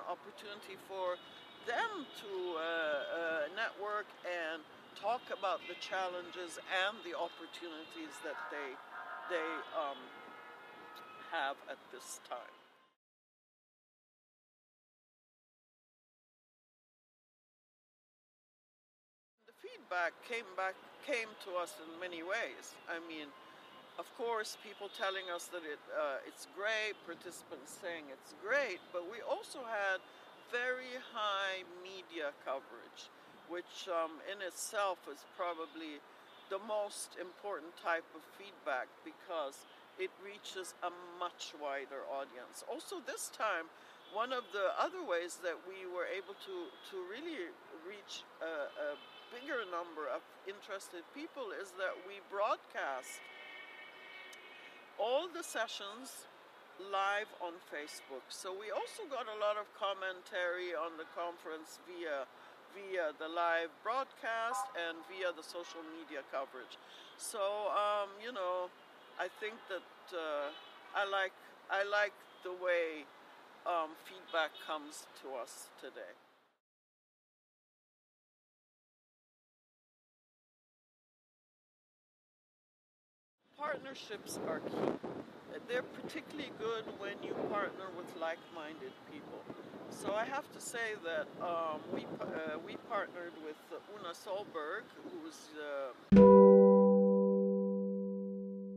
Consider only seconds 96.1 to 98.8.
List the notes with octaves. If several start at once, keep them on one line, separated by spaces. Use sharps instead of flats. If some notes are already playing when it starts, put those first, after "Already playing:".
G3 B4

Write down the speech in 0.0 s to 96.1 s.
opportunity for them to uh, uh, network and talk about the challenges and the opportunities that they they um, have at this time. The feedback came back came to us in many ways. I mean of course, people telling us that it, uh, it's great, participants saying it's great, but we also had very high media coverage, which um, in itself is probably the most important type of feedback because it reaches a much wider audience. Also, this time, one of the other ways that we were able to, to really reach a, a bigger number of interested people is that we broadcast all the sessions live on Facebook. So we also got a lot of commentary on the conference via via the live broadcast and via the social media coverage. So um, you know, I think that uh, I like I like the way um, feedback comes to us today. Partnerships are key. They're particularly good when you partner with like-minded people. So I have to say that um, we uh, we partnered with Una Solberg, who's uh,